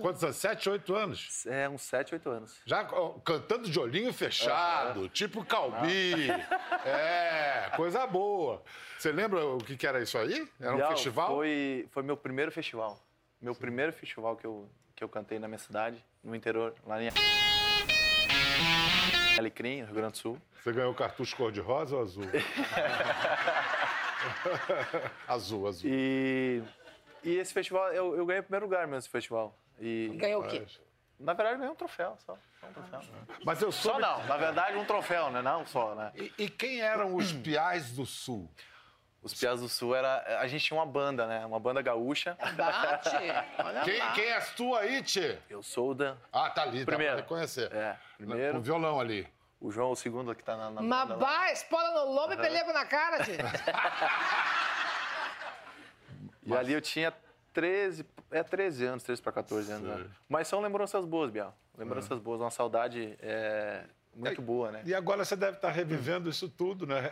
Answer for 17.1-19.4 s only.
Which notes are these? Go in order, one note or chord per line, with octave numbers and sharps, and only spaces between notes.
G#4
D#5
C#3 C#4
E3
F3 F#3
F4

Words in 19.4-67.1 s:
Alecrim, no Rio Grande do Sul. Você ganhou cartucho cor-de-rosa ou azul? azul, azul. E, e esse festival, eu, eu ganhei o primeiro lugar mesmo nesse festival. E, Ganhou o quê? na verdade, eu ganhei um troféu só. só um troféu. Mas eu Só soube... não, na verdade, um troféu, né? Não só, né? E, e quem eram os piais do Sul? Os Piás do Sul era. A gente tinha uma banda, né? Uma banda gaúcha. Bate. Olha Quem, lá. quem és tu aí, Tchê? Eu sou o Dan. Ah, tá ali, Primeiro. dá pra reconhecer. É, primeiro. Com violão ali. O João, o segundo que tá na. na. Mabá, espola no lombo e pelego na cara, gente. E ali eu tinha 13, é 13 anos, 13 para 14 anos. né? Mas são lembranças boas, Bial. Lembranças boas, uma saudade é, muito boa, né? E agora você deve estar revivendo isso tudo, né?